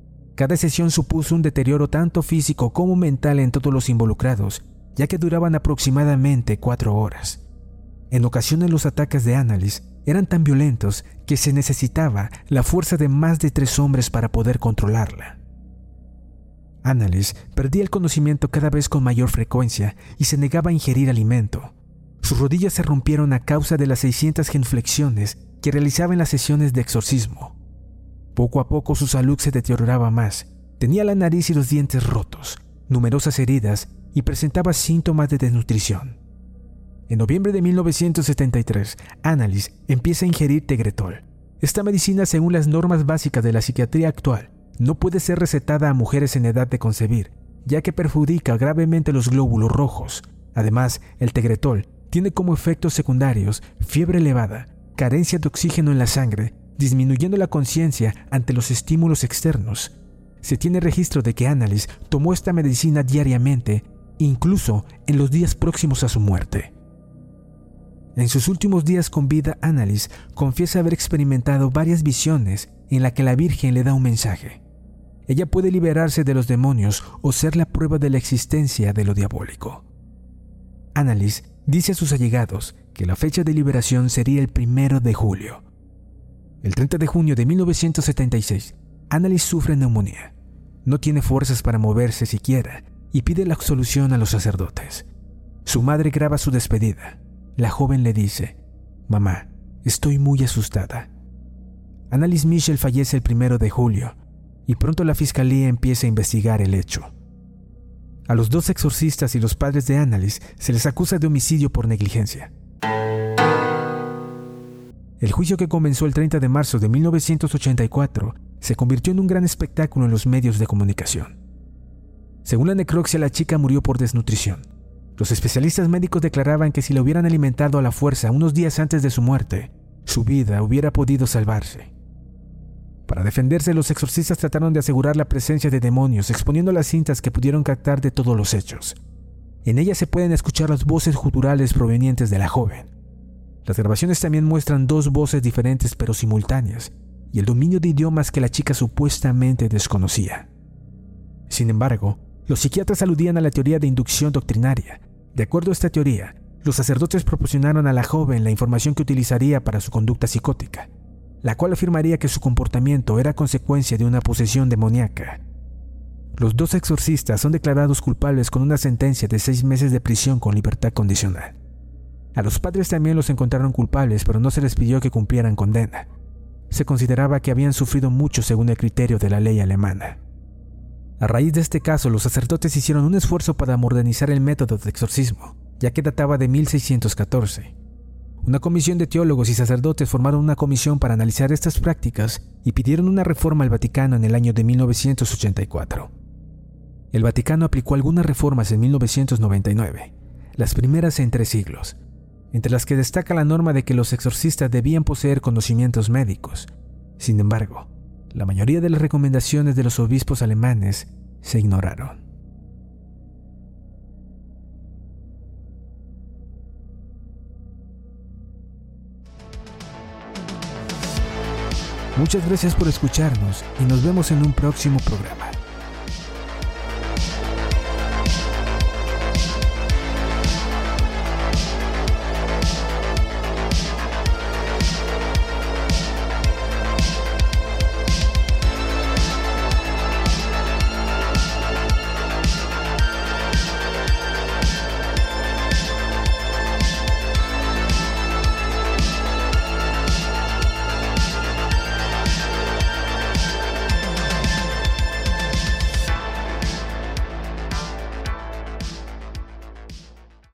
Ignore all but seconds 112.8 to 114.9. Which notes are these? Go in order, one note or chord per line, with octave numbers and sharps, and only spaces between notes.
A2
B2 D#3 B3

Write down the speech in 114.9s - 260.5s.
El juicio que comenzó el 30 de marzo de 1984 se convirtió en un gran espectáculo en los medios de comunicación. Según la necropsia, la chica murió por desnutrición. Los especialistas médicos declaraban que si la hubieran alimentado a la fuerza unos días antes de su muerte, su vida hubiera podido salvarse. Para defenderse, los exorcistas trataron de asegurar la presencia de demonios, exponiendo las cintas que pudieron captar de todos los hechos. En ellas se pueden escuchar las voces guturales provenientes de la joven. Las grabaciones también muestran dos voces diferentes pero simultáneas, y el dominio de idiomas que la chica supuestamente desconocía. Sin embargo, los psiquiatras aludían a la teoría de inducción doctrinaria, de acuerdo a esta teoría, los sacerdotes proporcionaron a la joven la información que utilizaría para su conducta psicótica, la cual afirmaría que su comportamiento era consecuencia de una posesión demoníaca. Los dos exorcistas son declarados culpables con una sentencia de seis meses de prisión con libertad condicional. A los padres también los encontraron culpables, pero no se les pidió que cumplieran condena. Se consideraba que habían sufrido mucho según el criterio de la ley alemana. A raíz de este caso, los sacerdotes hicieron un esfuerzo para modernizar el método de exorcismo, ya que databa de 1614. Una comisión de teólogos y sacerdotes formaron una comisión para analizar estas prácticas y pidieron una reforma al Vaticano en el año de 1984. El Vaticano aplicó algunas reformas en 1999, las primeras en tres siglos, entre las que destaca la norma de que los exorcistas debían poseer conocimientos médicos. Sin embargo, la mayoría de las recomendaciones de los obispos alemanes se ignoraron. Muchas gracias por escucharnos y nos vemos en un próximo programa.